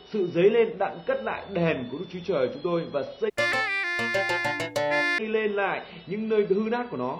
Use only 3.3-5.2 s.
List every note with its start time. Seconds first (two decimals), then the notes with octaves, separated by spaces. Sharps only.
3.38 D4 F4
3.53 C4 A4
3.68 G4
3.84 F4
3.99 A#3
4.14 G3
4.29 F3
4.45 D3
4.60 E3
4.76 D3
4.91 F4